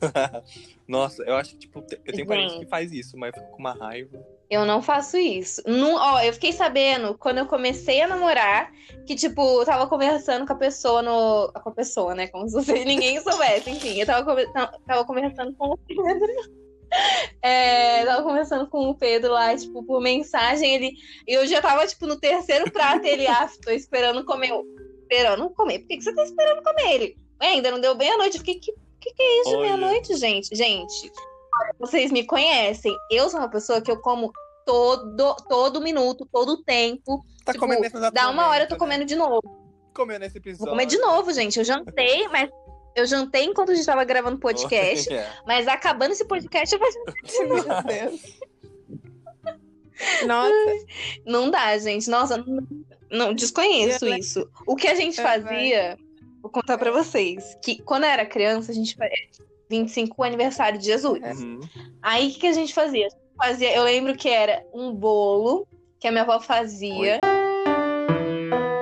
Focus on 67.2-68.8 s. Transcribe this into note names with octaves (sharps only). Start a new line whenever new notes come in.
G4
D4
E3
B3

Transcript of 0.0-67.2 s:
Nossa, eu acho que, tipo, eu tenho parente que faz isso, mas eu fico com uma raiva. Eu não faço isso. Não, ó, eu fiquei sabendo quando eu comecei a namorar que, tipo, eu tava conversando com a pessoa no. Com a pessoa, né? Como se você- ninguém soubesse. Enfim, eu tava, tava conversando com o Pedro. É, tava conversando com o Pedro lá, tipo, por mensagem. Ele, eu já tava, tipo, no terceiro prato. Ele, ah, tô esperando comer. Esperando comer? Por que, que você tá esperando comer ele? "Ué, ainda não deu bem a noite. Eu fiquei, que, que, que é isso meia-noite, gente? Gente, vocês me conhecem. Eu sou uma pessoa que eu como todo, todo minuto, todo tempo. Tá Tipo, comendo nesse Dá uma hora eu tô momento, comendo de novo. né? Comendo nesse episódio. Vou comer de novo, gente. Eu jantei, mas. Eu jantei enquanto a gente tava gravando podcast, É. mas acabando esse podcast, eu vou... Meu Deus. Nossa, não dá, gente. Nossa, não, não desconheço né? isso. O que a gente É, fazia, vou contar pra vocês, que quando eu era criança, a gente fazia 25 aniversário de Jesus. Uhum. Aí o que, que a gente fazia? fazia? Eu lembro que era um bolo que a minha avó fazia.